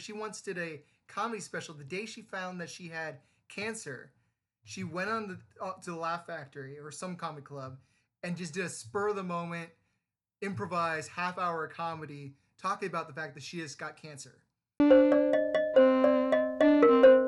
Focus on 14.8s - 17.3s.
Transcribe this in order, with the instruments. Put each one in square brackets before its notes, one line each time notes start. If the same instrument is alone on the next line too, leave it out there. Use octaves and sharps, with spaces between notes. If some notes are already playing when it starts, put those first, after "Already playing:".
Already playing: [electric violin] D4
[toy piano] C5
D5
D#5
D#5
[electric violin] C4 [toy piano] C5
[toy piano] D5
D#5
[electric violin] D4 [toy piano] D#5
[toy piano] A#4
[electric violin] C4
[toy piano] C5